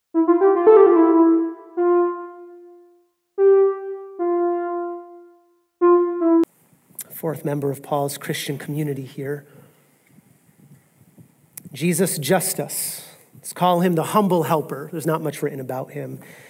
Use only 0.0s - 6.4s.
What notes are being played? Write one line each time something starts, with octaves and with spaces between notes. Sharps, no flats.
E4
F4
G4
F4
A4
G4
F4
E4
F4
G4
F4
F4
E4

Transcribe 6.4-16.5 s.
fourth member of Paul's Christian community here Jesus Justus. Let's call him the humble helper. There's not much written about him.